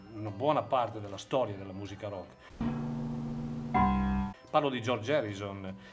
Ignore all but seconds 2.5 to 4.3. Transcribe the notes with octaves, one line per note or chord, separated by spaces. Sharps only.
B2 D3 A#3
C2 G2 F#5 B5 C6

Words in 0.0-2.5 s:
una buona parte della storia della musica rock.